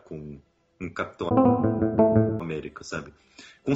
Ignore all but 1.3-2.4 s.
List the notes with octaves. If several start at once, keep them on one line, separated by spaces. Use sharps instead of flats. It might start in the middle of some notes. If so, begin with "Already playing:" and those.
A2 B3
C4
A2 B3
A2
A2
A2 A3
A2